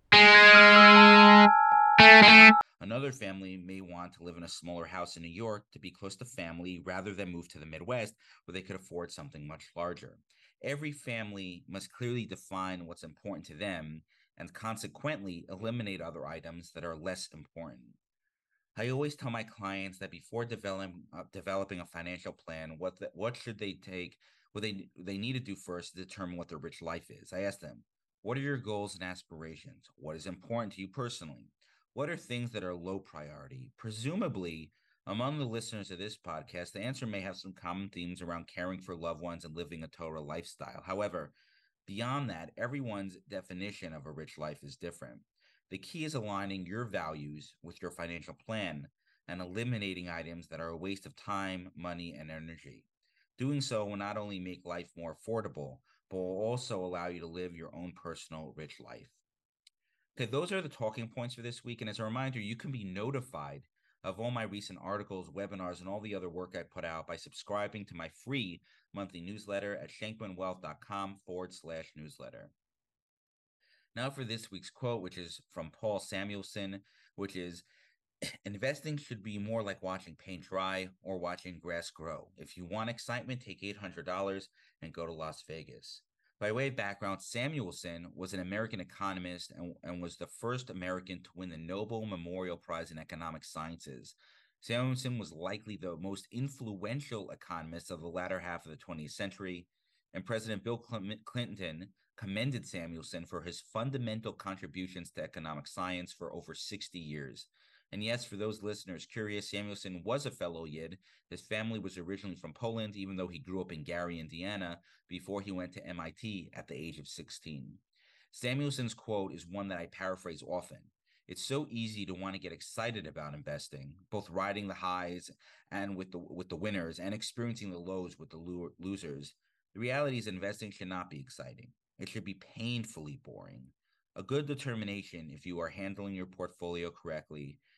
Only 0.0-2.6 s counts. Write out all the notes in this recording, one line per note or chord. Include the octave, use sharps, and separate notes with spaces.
G#3
G#6
F6
E6
A5
A5
G#5
G#5
A3 G#5
G#3
A3
E6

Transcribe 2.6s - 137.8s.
Another family may want to live in a smaller house in New York to be close to family rather than move to the Midwest where they could afford something much larger. Every family must clearly define what's important to them and consequently eliminate other items that are less important. I always tell my clients that before developing uh, developing a financial plan, what the, what should they take? What they they need to do first to determine what their rich life is. I ask them, what are your goals and aspirations? What is important to you personally? What are things that are low priority? Presumably, among the listeners of this podcast, the answer may have some common themes around caring for loved ones and living a Torah lifestyle. However, beyond that, everyone's definition of a rich life is different. The key is aligning your values with your financial plan and eliminating items that are a waste of time, money, and energy. Doing so will not only make life more affordable, but will also allow you to live your own personal rich life. Okay, those are the talking points for this week. And as a reminder, you can be notified of all my recent articles, webinars, and all the other work I put out by subscribing to my free monthly newsletter at shenkmanwealth.com forward slash newsletter. Now for this week's quote, which is from Paul Samuelson, which is investing should be more like watching paint dry or watching grass grow. If you want excitement, take $800 and go to Las Vegas. By way of background, Samuelson was an American economist and, and was the first American to win the Nobel Memorial Prize in Economic Sciences. Samuelson was likely the most influential economist of the latter half of the 20th century and President Bill Clinton commended Samuelson for his fundamental contributions to economic science for over 60 years. And yes, for those listeners curious, Samuelson was a fellow Yid. His family was originally from Poland, even though he grew up in Gary, Indiana, before he went to MIT at the age of 16. Samuelson's quote is one that I paraphrase often. It's so easy to want to get excited about investing, both riding the highs and with the with the winners, and experiencing the lows with the losers. The reality is, investing should not be exciting. It should be painfully boring. A good determination, if you are handling your portfolio correctly,